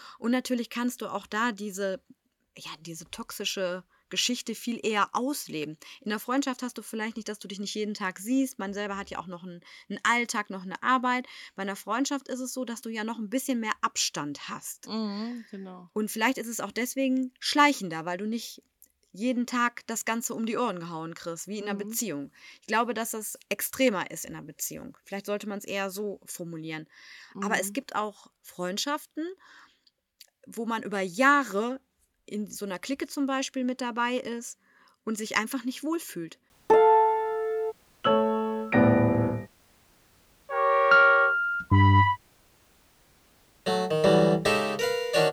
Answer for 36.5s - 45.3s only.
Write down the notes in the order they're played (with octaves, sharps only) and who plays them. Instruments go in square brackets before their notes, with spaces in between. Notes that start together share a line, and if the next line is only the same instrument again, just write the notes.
[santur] A4 F5
[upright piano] A3 C#5 E6 F#7
D#1 A2 B3 D5 A#6 D7
[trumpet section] G4 A#4 C#5
[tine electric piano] F6
[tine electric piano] G2 [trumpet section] B5
[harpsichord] F#3 A3
D#3
D2 E3 F#3 G3
C#3 G#3 D#4 G4 A4 E5
A#4 B4 F5
D#3 C#4 D4 F#4 C#5 D5